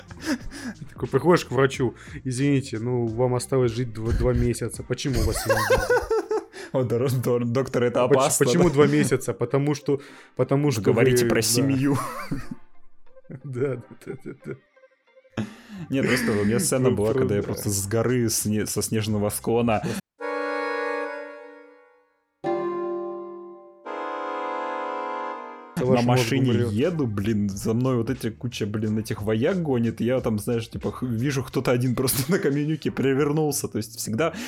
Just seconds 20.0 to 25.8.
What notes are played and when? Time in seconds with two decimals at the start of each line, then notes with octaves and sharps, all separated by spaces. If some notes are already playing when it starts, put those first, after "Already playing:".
20.21 D4 A#4 B4 C#5 G#5
22.44 G3 F4
23.85 B3 D4 E4 G#4 A#4 C5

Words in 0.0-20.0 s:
Такой приходишь к врачу, извините, ну вам осталось жить два, два месяца. Почему у вас Вин Дизель? О, доктор, это опасно. Почему два месяца? Потому что... Потому что говорите про семью. Да, да, да, да. Нет, просто у меня сцена была, когда я просто с горы со снежного склона